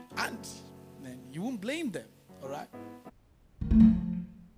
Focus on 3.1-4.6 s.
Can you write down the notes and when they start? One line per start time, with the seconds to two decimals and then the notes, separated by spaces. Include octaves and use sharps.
3.61 D#3
3.71 A3
3.80 F3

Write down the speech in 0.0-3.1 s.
and then you won't blame them, all right?